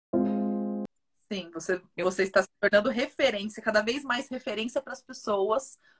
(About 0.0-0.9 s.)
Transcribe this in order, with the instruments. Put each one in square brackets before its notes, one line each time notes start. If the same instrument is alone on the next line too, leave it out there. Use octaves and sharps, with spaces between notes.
[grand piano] G#3 C4 F4 C5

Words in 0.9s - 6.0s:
Sim, você, eu... você está se tornando referência, cada vez mais referência para as pessoas,